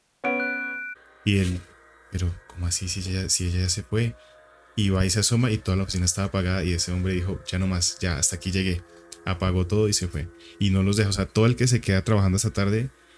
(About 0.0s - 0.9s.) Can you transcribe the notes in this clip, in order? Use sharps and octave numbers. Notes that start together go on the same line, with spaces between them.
B3 C#4 D7
F#6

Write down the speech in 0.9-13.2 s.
Y él pero cómo así si ella, si ella ya se fue y va y se asoma y toda la oficina estaba apagada y ese hombre dijo ya no más ya hasta aquí llegué apagó todo y se fue y no los deja o sea todo el que se queda trabajando hasta tarde